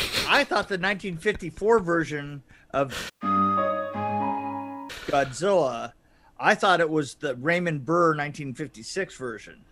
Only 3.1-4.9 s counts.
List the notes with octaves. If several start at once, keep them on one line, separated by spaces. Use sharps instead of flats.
G2 D#6
D#4 C#5 D#5
G#2 G#5
C#4 A#5 B5